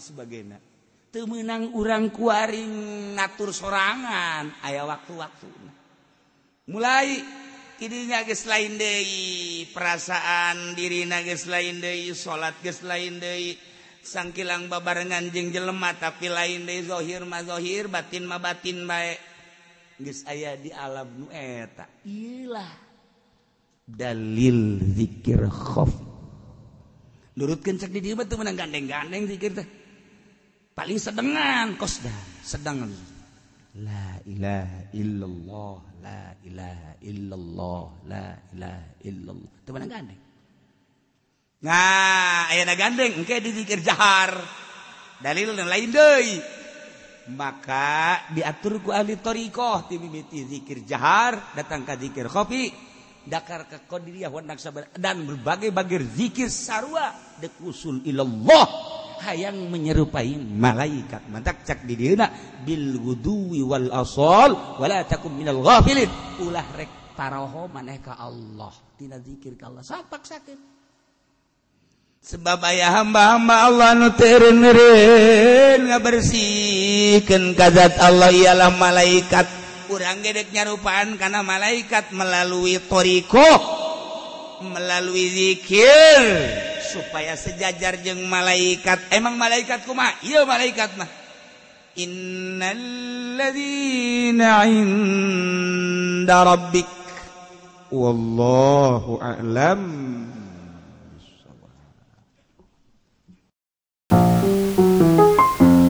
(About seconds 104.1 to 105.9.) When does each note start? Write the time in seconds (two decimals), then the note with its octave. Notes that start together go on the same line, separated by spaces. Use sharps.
104.11 A#1
104.43 G3
104.78 F#3
105.00 E3
105.18 G#4
105.39 C6
105.60 F2